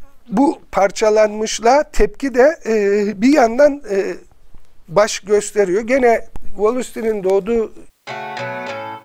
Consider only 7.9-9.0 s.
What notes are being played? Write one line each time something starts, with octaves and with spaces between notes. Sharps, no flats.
C#3 A3 F#4
B2 F#3 A3
A2 E3 C#4 A4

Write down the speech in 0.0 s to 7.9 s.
bu parçalanmışlığa tepki de e, bir yandan e, baş gösteriyor. Gene Wallenstein'in doğduğu